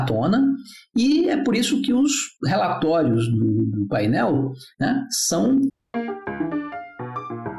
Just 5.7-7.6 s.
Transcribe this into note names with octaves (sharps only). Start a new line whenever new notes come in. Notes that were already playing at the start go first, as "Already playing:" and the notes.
A#3
G4
C#2
E3
D4
F5
B2
D6
A#2
C2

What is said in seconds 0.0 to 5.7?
tona. E é por isso que os relatórios do, do painel né, são